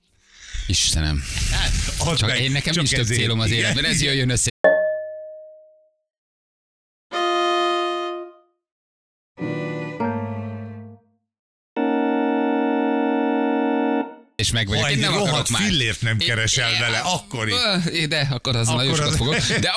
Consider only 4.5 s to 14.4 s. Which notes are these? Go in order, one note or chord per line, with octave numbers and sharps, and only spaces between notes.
D#5
F4 D#5
A#2 D#3 F#3 D4 B4
G#2 A3 A#3 C#5 A5 G6
A#3 C#4 D#4 A#4 F#5 A5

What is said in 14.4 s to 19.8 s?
és meg vagyok. Ha egy nem rohadt fillért nem keresel én- vele, akkor De akkor az Akkor nagyon sokat az- fogok. De